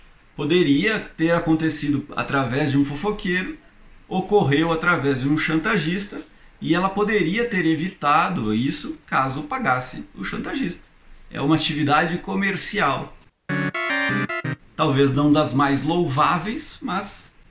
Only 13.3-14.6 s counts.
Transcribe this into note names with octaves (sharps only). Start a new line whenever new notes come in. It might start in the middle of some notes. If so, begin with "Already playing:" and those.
D3 F#3 C#4
F4 E5 C#6
C#4 D5 G5 A#5 C6
C3 G3 G#3 D4
F4 E5
C3 D#3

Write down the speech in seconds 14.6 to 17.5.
talvez não das mais louváveis, mas